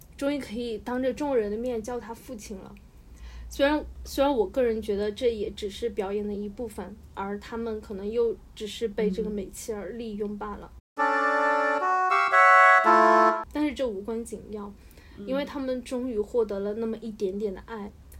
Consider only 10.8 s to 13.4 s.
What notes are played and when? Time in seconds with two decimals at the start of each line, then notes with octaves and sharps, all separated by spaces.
10.98 C#4 D4 A4 D5
11.81 F#4
12.10 G4 F5 C#6 E6
12.32 C#5 E5 F#5
12.85 A3 E4 F4 A4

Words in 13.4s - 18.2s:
但是这无关紧要，因为他们终于获得了那么一点点的爱。